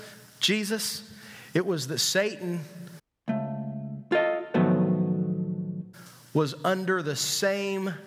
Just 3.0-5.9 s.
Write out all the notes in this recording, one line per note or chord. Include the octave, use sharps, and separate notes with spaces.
C#2 A3
F4 A4 D#5
A2 D#3 F3 F#3 A3 B3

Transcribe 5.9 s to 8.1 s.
was under the same